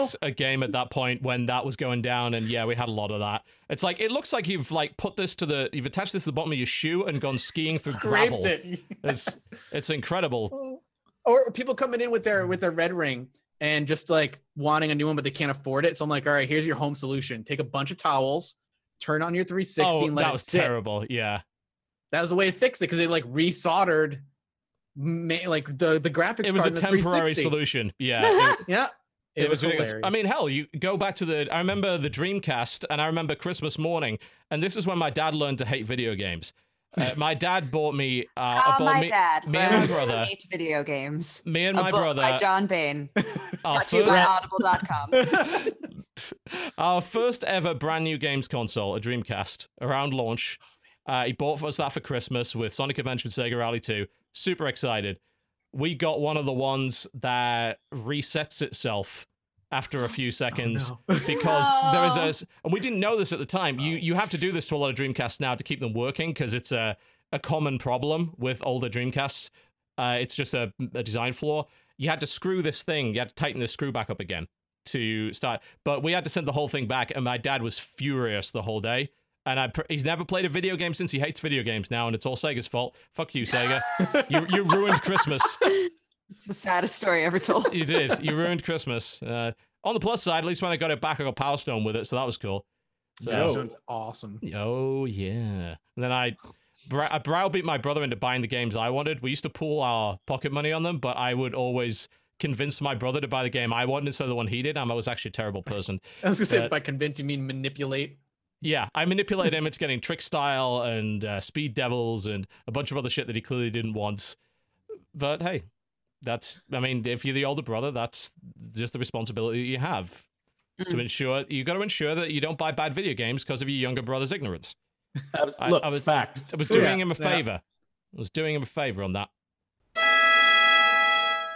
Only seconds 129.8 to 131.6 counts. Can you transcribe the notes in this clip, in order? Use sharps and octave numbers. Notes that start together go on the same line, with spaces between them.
E5 G#5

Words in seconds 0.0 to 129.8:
worked a game at that point when that was going down, and yeah, we had a lot of that. It's like it looks like you've like put this to the you've attached this to the bottom of your shoe and gone skiing through gravel. it. It's it's incredible. or people coming in with their with their red ring and just like wanting a new one, but they can't afford it. So I'm like, all right, here's your home solution. Take a bunch of towels, turn on your 360, Oh, and let that it was sit. terrible. Yeah, That was the way to fix it because they like resoldered, like the the graphics. it was a card in the temporary solution. Yeah, it, Yeah, it, was, ridiculous. hilarious. I mean, hell, you go back to the. I remember the Dreamcast, and I remember Christmas morning, and this is when my dad learned to hate video games. Uh, my dad bought me. Uh, How bought my me, dad me and my brother- hate video games. me and a my book brother. by John Bain. our to first by Audible.com. Our first ever brand new games console, a Dreamcast, around launch. Uh, he bought us that for Christmas with Sonic Adventure and Sega Rally 2. Super excited. We got one of the ones that resets itself after a few seconds because there is a and we didn't know this at the time. You you have to do this to a lot of Dreamcasts now to keep them working because it's a a common problem with older Dreamcasts. Uh, it's just a, a design flaw. You had to screw this thing. You had to tighten the screw back up again to start. But we had to send the whole thing back, and my dad was furious the whole day. And I, pr- he's never played a video game since he hates video games now, and it's all Sega's fault. Fuck you, Sega. you, you ruined Christmas. It's the saddest story ever told. You did. You ruined Christmas. Uh, on the plus side, at least when I got it back, I got Power Stone with it, so that was cool. So, That sounds awesome. Oh yeah. And then I, bra- I browbeat my brother into buying the games I wanted. We used to pool our pocket money on them, but I would always convince my brother to buy the game I wanted instead of the one he did. and I was actually a terrible person. I was gonna say Uh, by convince you mean manipulate. Yeah, I manipulate him into getting Trick Style and uh, Speed Devils and a bunch of other shit that he clearly didn't want. But hey, that's, I mean, if you're the older brother, that's just the responsibility you have to ensure, you got to ensure that you don't buy bad video games because of your younger brother's ignorance. I- Look, I was- fact. I was doing Yeah, him a yeah. favor. I was doing him a favor on that.